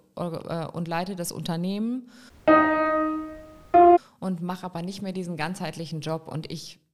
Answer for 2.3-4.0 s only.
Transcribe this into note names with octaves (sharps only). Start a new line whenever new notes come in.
D#4
F4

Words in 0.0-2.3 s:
äh, und leite das Unternehmen